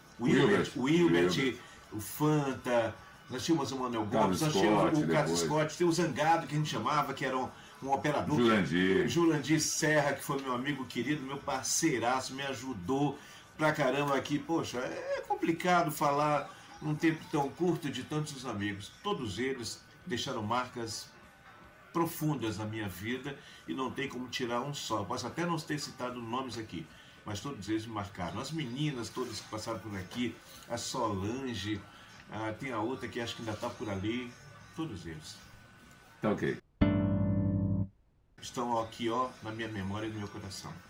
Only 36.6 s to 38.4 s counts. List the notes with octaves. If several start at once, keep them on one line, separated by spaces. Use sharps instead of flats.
A1 G2 A3 D4